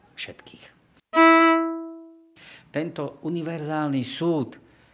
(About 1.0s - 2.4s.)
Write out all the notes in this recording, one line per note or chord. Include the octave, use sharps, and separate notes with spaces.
E4